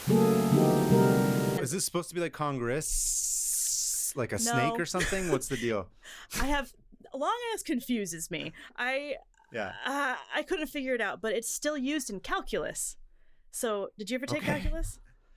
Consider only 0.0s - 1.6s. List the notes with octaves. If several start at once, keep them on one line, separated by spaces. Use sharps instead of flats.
C#3 F#3 A3 A#3 G#4 A4
D3 F3 B3 D#4 F#4 G4
C3 G3 A#4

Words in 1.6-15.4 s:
so is this supposed to be like Congress, like a No. snake or something? What's the deal? I have long ass confuses me. I Yeah. Uh, I couldn't figure it out, but it's still used in calculus. So, did you ever take Okay. calculus?